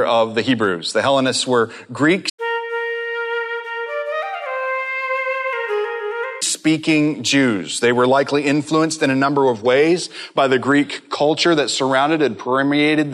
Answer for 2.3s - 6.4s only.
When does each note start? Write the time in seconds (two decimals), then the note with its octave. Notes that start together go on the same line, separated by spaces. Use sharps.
2.40 A#4
2.70 A#4
3.64 A#4
3.88 D5
4.06 D5
4.12 D#5
4.23 G5
4.34 F5
4.41 D5
4.46 C5
5.53 A#4
5.68 G#4
5.84 A#4
6.00 G#4
6.12 A#4
6.24 C5